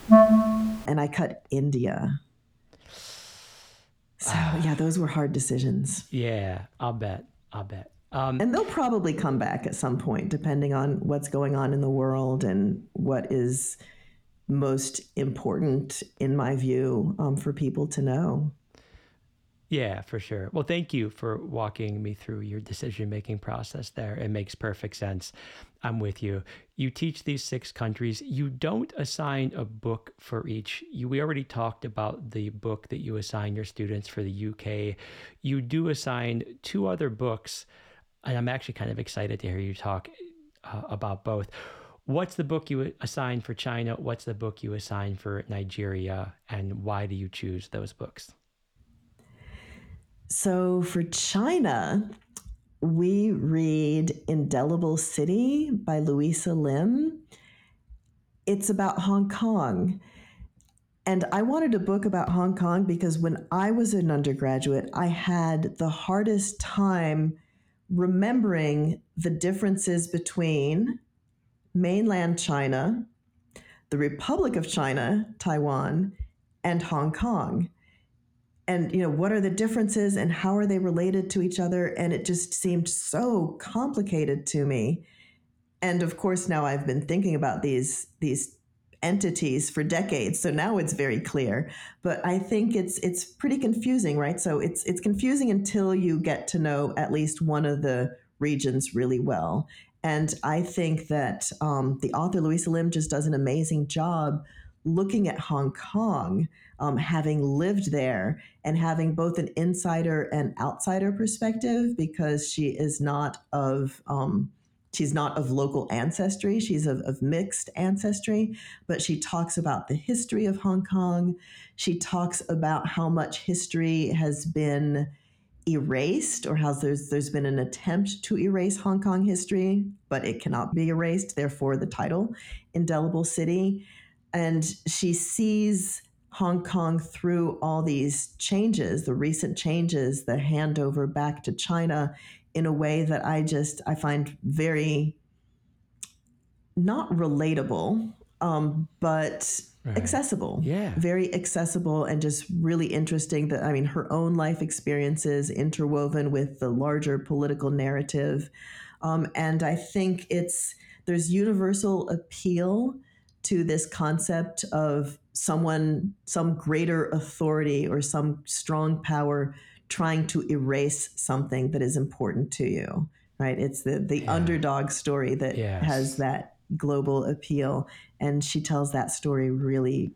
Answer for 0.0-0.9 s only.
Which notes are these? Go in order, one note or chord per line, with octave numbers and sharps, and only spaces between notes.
A3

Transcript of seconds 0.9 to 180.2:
and I cut India. So, yeah, those were hard decisions. Yeah, I'll bet. I'll bet. Um, and they'll probably come back at some point, depending on what's going on in the world and what is most important, in my view, um, for people to know. Yeah, for sure. Well, thank you for walking me through your decision making process there. It makes perfect sense. I'm with you. You teach these six countries. You don't assign a book for each. You, we already talked about the book that you assign your students for the UK. You do assign two other books, and I'm actually kind of excited to hear you talk uh, about both. What's the book you assign for China? What's the book you assign for Nigeria? And why do you choose those books? So for China, we read Indelible City by Louisa Lim. It's about Hong Kong. And I wanted a book about Hong Kong because when I was an undergraduate, I had the hardest time remembering the differences between mainland China, the Republic of China, Taiwan, and Hong Kong and you know what are the differences and how are they related to each other? And it just seemed so complicated to me. And of course now i've been thinking about these these entities for decades so now it's very clear. But i think it's it's pretty confusing right? So it's it's confusing until you get to know at least one of the regions really well. And i think that um, the author louisa lim just does an amazing job looking at Hong Kong, um, having lived there and having both an insider and outsider perspective because she is not of um, she's not of local ancestry she's of, of mixed ancestry but she talks about the history of hong kong she talks about how much history has been erased or how there's there's been an attempt to erase Hong Kong history, but it cannot be erased. Therefore, the title, Indelible City and she sees Hong Kong through all these changes, the recent changes, the handover back to China in a way that I just I find very not relatable, um, but right. accessible. Yeah. Very accessible and just really interesting that I mean her own life experiences interwoven with the larger political narrative. Um, and I think it's there's universal appeal to this concept of someone, some greater authority or some strong power trying to erase something that is important to you, right? It's the, the yeah. underdog story that yes. has that global appeal. And she tells that story really,